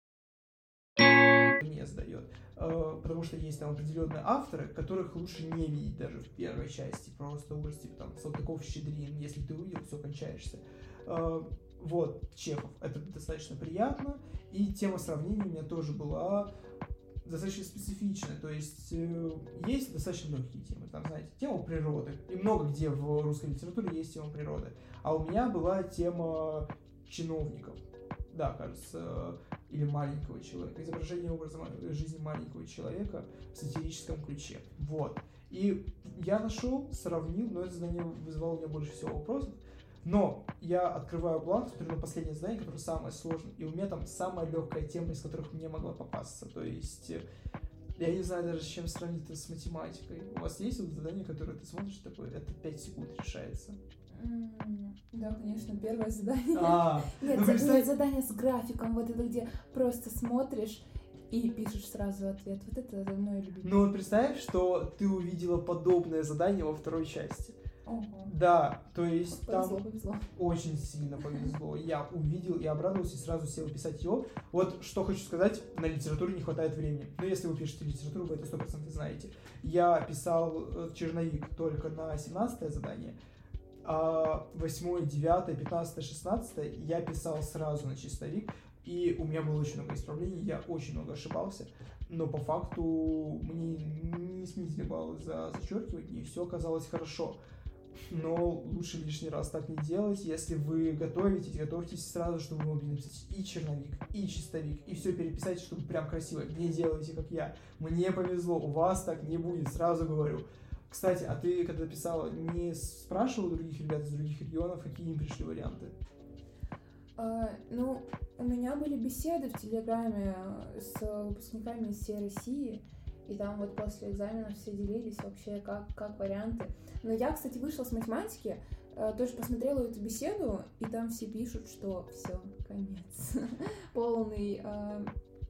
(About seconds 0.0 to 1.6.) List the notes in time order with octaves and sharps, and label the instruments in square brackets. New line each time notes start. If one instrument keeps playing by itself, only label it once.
[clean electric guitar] A#2 C#4 [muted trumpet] C#5 [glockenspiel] B6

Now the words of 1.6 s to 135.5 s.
не сдает. Э, потому что есть там определенные авторы, которых лучше не видеть даже в первой части. Просто ужас, типа там Салтыков-Щедрин, если ты увидел, все, кончаешься. Э, вот, Чехов, это достаточно приятно. И тема сравнения у меня тоже была достаточно специфичная. То есть э, есть достаточно легкие темы. Там, знаете, тема природы. И много где в русской литературе есть тема природы. А у меня была тема чиновников. Да, кажется, или маленького человека. Изображение образа жизни маленького человека в сатирическом ключе. Вот. И я нашел, сравнил, но это задание вызывало у меня больше всего вопросов. Но я открываю бланк, смотрю на последнее задание, которое самое сложное, и у меня там самая легкая тема, из которых мне могла попасться. То есть э, я не знаю даже, с чем сравнить это с математикой. У вас есть вот задание, которое ты смотришь, такое, это 5 секунд решается? Да, конечно, первое задание. А, Нет, ну за- представь- нет, задание с графиком, вот это где просто смотришь и пишешь сразу ответ. Вот это мое любимое. ну вот представь, что ты увидела подобное задание во второй части. Ого. Да, то есть там... Повезло, повезло. очень сильно повезло. Я увидел и обрадовался, и сразу сел писать его. Вот что хочу сказать, на литературе не хватает времени. Но если вы пишете литературу, вы это 100% знаете. Я писал э, черновик только на 17 задание, а 8, 9, 15, 16 я писал сразу на чистовик. И у меня было очень много исправлений, я очень много ошибался, но по факту мне не снизили баллы за зачеркивание, и все оказалось хорошо но лучше лишний раз так не делать. Если вы готовитесь, готовьтесь сразу, чтобы вы могли написать и черновик, и чистовик, и все переписать, чтобы прям красиво. Не делайте, как я. Мне повезло, у вас так не будет, сразу говорю. Кстати, а ты, когда писала, не спрашивал других ребят из других регионов, какие им пришли варианты? А, ну, у меня были беседы в Телеграме с выпускниками из всей России, и там вот после экзамена все делились вообще, как, как варианты. Но я, кстати, вышла с математики, э, тоже посмотрела эту беседу, и там все пишут, что все, конец. Полный э,